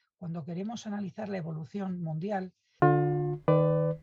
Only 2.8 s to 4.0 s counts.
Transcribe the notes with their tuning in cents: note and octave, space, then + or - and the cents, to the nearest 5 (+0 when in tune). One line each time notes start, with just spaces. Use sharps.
D3 +0 F4 +35
D#3 +0 B4 +30 D5 +0